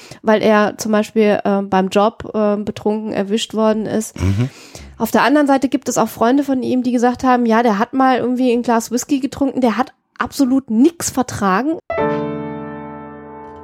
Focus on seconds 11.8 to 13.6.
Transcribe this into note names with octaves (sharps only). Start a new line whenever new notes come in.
E5
E2 D3 A3 A4 D5